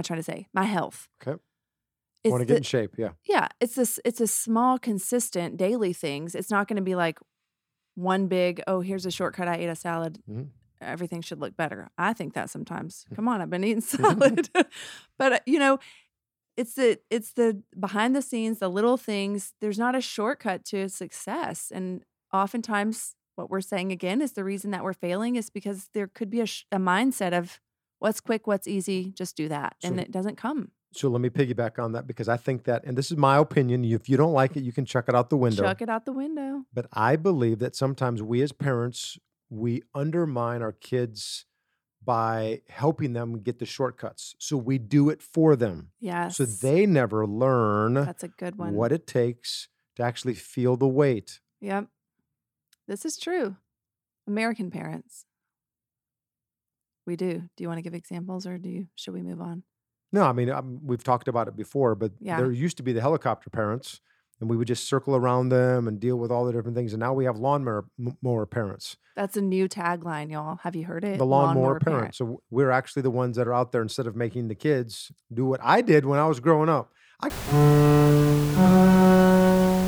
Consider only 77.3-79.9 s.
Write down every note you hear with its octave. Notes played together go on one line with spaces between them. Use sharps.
D3
F#3